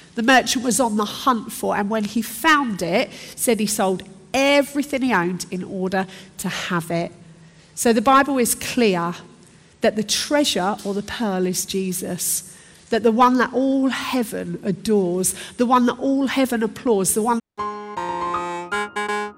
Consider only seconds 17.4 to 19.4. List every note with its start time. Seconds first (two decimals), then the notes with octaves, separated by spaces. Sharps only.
17.58 G#3 C6
17.97 F3 A#5
18.09 A#5
18.21 C6
18.34 D#6
18.72 G#3 F6
18.96 G#3
19.09 G#3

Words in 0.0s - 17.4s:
the merchant was on the hunt for, and when he found it, said he sold everything he owned in order to have it. So the Bible is clear that the treasure or the pearl is Jesus. That the one that all heaven adores, the one that all heaven applauds, the one